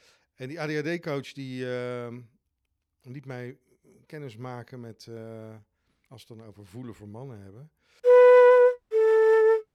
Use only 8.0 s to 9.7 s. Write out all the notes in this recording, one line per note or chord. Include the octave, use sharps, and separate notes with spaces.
B4
A4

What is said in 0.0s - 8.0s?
En die ADHD-coach die eh, liet mij kennis maken met, eh, als we het dan over voelen voor mannen hebben,